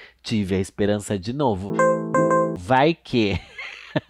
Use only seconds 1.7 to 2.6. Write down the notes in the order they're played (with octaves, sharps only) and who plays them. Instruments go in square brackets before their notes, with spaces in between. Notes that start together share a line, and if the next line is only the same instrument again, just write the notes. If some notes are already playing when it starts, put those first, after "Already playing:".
Already playing: [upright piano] E3 A3 E4 G4
[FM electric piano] C5
[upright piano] E3 A3 E4 G4 [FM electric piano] C5
[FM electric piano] C5